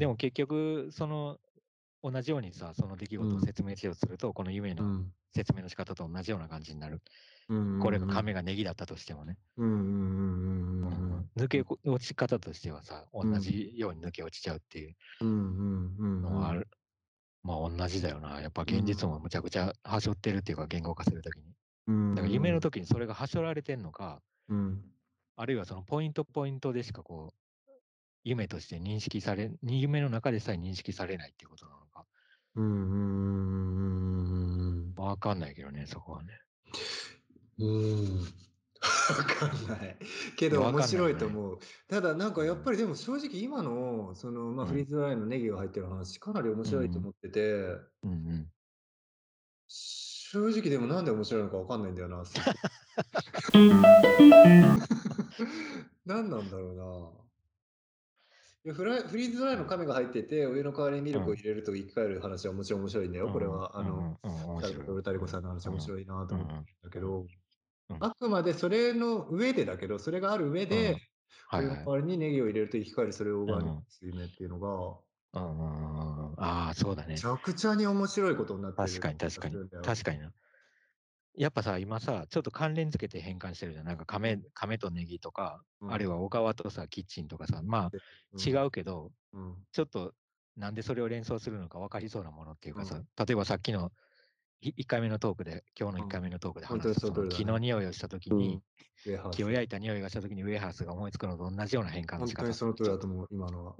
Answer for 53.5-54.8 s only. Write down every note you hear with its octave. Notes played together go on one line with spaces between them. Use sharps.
G#3
G2
E5
B4
D4
E5
F3
C#2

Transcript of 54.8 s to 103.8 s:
何なんだろうな。フライフリーズドライの亀が入ってて、お湯の代わりにミルクを入れると生き返る話はもちろん面白いんだよ。これは、あの、、タリコさんの話面白いなと思うんだけど、うんあくまでそれの上でだけど、それがある上で、はいはいそれの代。わりにネギを入れると生き返り、それをオーガニック水麺っていうのが、うんうんうん。ああ、そうだねめち。ゃくちゃに面白いことになってる確かに確かに確かにな。やっぱさ、今さ、ちょっと関連付けて変換してるじゃん。なんか亀、亀とネギとか、うんあるいは小川とさ、キッチンとかさ、まあ違うけど、うん。ちょっとなんでそれを連想するのか分かりそうなものっていうかさ、例えばさっきの 1回目のトークで、今日の1回目のトークで本当に話した、そのその匂いをしたときうんに、ウェハース木を焼いた匂いがしたときにウェハースが思いつくのと同じような変換の本仕方。当にその通りだと思う、今のは。